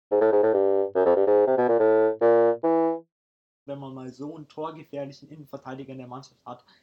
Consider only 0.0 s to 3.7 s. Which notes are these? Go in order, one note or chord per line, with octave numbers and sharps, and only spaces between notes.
G#2
A2
G#2
A2
G2
F#2
F2
G2
G#2
C3
B2
A#2
A2
A#2
E3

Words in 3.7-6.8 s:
wenn man mal so einen torgefährlichen Innenverteidiger in der Mannschaft hat,